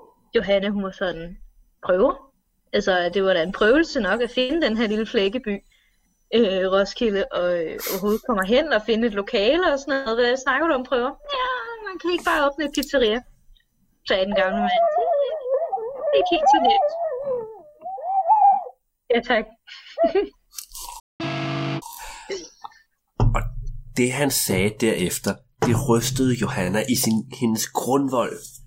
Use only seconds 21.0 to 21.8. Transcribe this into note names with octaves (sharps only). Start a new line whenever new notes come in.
C#3 E4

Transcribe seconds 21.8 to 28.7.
Og det han sagde derefter, det rystede Johanna i sin, hendes grundvold.